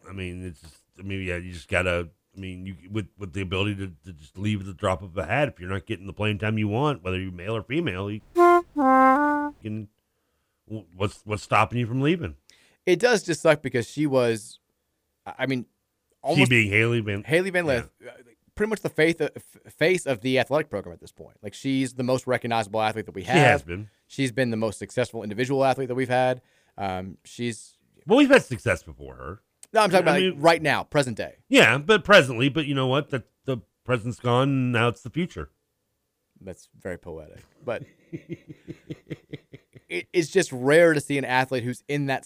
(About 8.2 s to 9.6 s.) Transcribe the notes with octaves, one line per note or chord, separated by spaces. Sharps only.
F4
D4
C4
D4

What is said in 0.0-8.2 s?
I mean, it's just, I mean, yeah, you just gotta. I mean, you with with the ability to, to just leave at the drop of a hat. If you're not getting the playing time you want, whether you're male or female, you